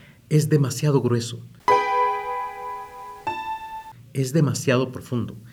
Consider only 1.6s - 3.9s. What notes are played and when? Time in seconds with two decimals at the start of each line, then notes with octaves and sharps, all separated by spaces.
1.68 G#4 B4 G5 B5
3.27 A5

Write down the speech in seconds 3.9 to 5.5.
es demasiado profundo.